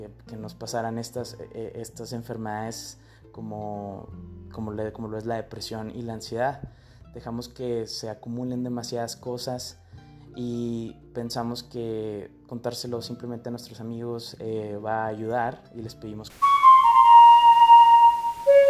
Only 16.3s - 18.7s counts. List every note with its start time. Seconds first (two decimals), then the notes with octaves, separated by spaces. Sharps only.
16.42 C#6
16.62 C6
16.83 A#5
16.93 C6
17.03 A#5
18.46 C#5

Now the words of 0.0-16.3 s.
que, nos pasaran estas, e, e, estas enfermedades como, como, le, como lo es la depresión y la ansiedad. Dejamos que se acumulen demasiadas cosas y pensamos que contárselo simplemente a nuestros amigos eh, va a ayudar y les pedimos